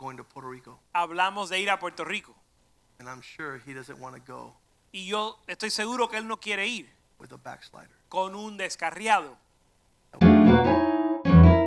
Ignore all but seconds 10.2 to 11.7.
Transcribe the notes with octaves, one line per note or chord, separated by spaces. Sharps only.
F#3 A3 D4 D#4 F4 G#4
B2 A#3 F#4 D5
D#4 E4 C#5 G#5
E2 G3 C#4
E4 A#4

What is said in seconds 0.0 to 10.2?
going to Puerto Rico, Hablamos de ir a Puerto Rico. and I'm sure he doesn't want to go Y yo estoy seguro que él no quiere ir with a backslider. con un descarriado. That